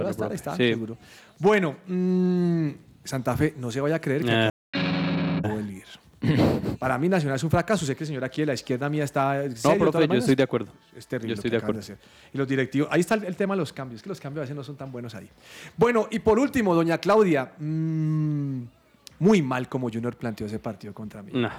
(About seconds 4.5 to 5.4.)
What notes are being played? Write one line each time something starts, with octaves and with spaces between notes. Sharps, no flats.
E2 B2 F#3 C#4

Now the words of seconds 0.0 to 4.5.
ahora está, está, sí. seguro. Bueno, mm, Santa Fe, no se vaya a creer que Ah.